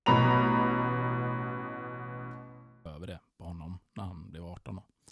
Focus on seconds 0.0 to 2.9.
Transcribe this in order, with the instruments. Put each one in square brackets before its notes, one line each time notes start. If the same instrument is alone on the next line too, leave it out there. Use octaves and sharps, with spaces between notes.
[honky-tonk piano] A1 B2 A#5 B5 F7